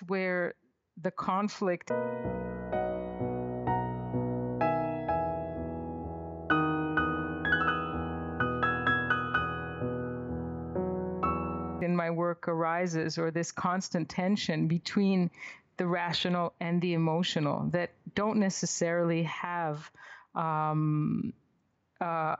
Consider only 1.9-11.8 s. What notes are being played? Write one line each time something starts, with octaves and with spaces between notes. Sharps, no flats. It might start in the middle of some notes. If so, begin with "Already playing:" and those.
Already playing: B2 A#3 B4 D#5
B1
F#3 D#5 F#5
B2
B1 F#5 A#5
B2
D#3 E5 G#5
E2 E5 G#5
E2
E2
D#3 D#6 F#6
E2 D#6 F#6
E2 G#6
F#6
E6
D#6 F#6
E2
B2 D#6 F#6
E6 G#6
B2 E6 G#6
D#6 F#6
E2 D#6 F#6
B2
E2
F#3
E2 C#6 E6